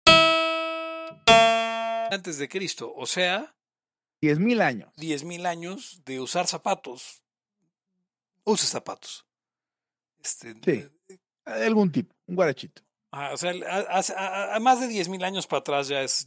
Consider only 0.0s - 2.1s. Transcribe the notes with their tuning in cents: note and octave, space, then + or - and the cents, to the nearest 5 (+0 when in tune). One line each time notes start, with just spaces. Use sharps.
E4 -25
A#3 -45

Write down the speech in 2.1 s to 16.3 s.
antes de Cristo. O sea, 10 mil años. diez mil años de usar zapatos. Use zapatos. Este, Sí. De algún tipo, un guarachito. ah, o sea, a, a- a- más de diez mil años para atrás ya es,